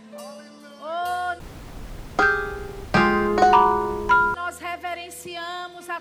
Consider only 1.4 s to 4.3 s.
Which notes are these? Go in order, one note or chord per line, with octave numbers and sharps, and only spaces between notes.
G4 G#4 F6 G6
G#3 F4 G4 G#4
F#4 F#5
A#5 B5 D6
B5 F6